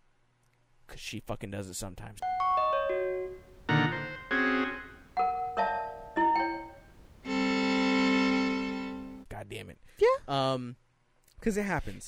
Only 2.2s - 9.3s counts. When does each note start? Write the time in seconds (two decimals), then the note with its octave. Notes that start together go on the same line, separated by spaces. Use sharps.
2.22 F#5
2.40 C#6
2.57 D#5
2.73 C#5
2.89 F#4
3.69 A#2 D3 D#3 F#5 A#5
3.92 C5
4.31 C4 C#4 F#4 G#4
5.17 A#4 F#5
5.57 A#4 C#5 D5 E5 F5 A5
6.16 E4 D#5
6.35 C#5 G5
7.27 G3 C4 A4